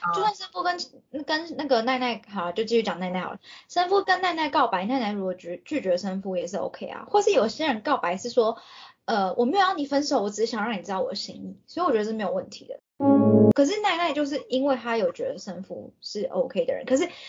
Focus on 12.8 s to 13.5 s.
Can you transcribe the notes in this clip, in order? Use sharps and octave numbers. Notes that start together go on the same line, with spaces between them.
A2 G#3 C#4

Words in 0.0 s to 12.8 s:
就算生父跟跟那个奈奈，好，就继续讲奈奈好了。生父跟奈奈告白，奈奈如果拒拒绝生父也是 OK 啊，或是有些人告白是说。呃，我没有要你分手，我只是想让你知道我的心意，所以我觉得是没有问题的。